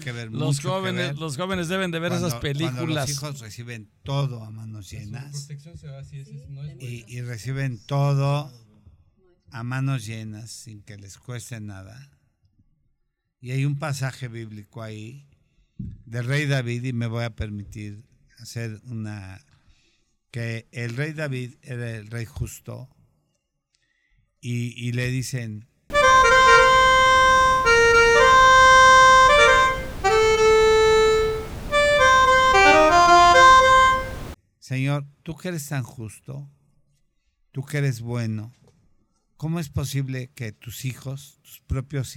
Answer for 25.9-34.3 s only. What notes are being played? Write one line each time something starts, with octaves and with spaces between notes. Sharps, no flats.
D5
C5
A#4
C5
A#4
C5
A#4
A#4
D5
C5
D5
A#4
C5
G4
A4
A4
D5
C5
C5
G4
D4
D#4
F4
F4
C5
C5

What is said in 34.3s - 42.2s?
Señor, tú que eres tan justo, tú que eres bueno, ¿cómo es posible que tus hijos, tus propios